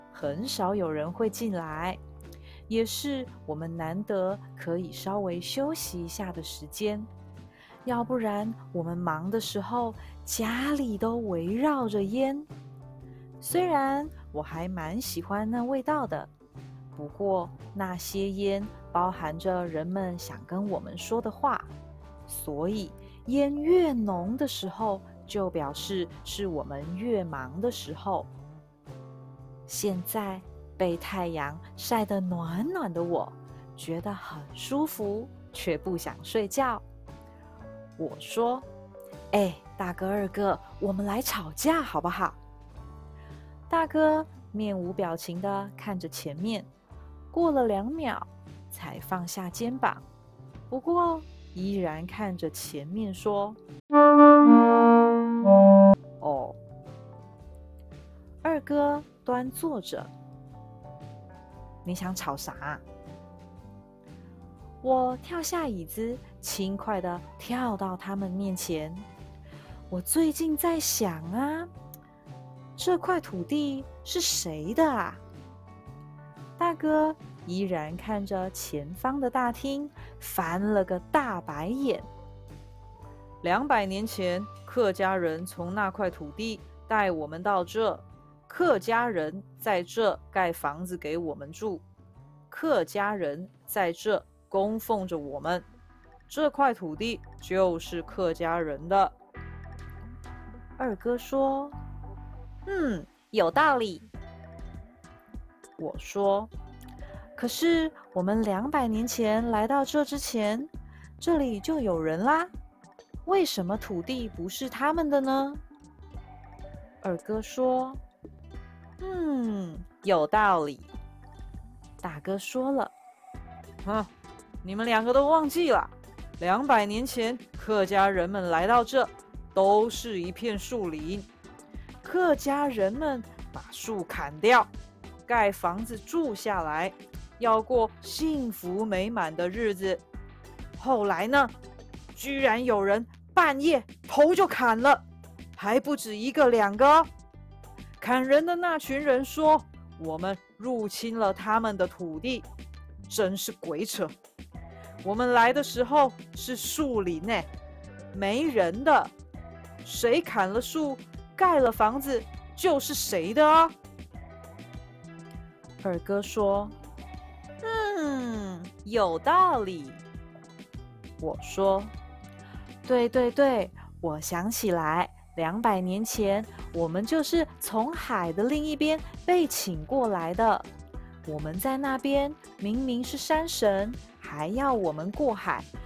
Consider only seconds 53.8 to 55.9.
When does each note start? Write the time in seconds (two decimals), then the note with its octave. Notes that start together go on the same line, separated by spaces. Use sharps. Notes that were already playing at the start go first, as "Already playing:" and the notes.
53.92 D4
54.17 D4
54.42 A#3
55.41 G3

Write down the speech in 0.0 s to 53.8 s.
很少有人会进来，也是我们难得可以稍微休息一下的时间。要不然，我们忙的时候，家里都围绕着烟。虽然我还蛮喜欢那味道的，不过那些烟包含着人们想跟我们说的话，所以烟越浓的时候，就表示是我们越忙的时候。现在被太阳晒得暖暖的，我觉得很舒服，却不想睡觉。我说：“哎，大哥、二哥，我们来吵架好不好？”大哥面无表情的看着前面，过了两秒才放下肩膀，不过依然看着前面说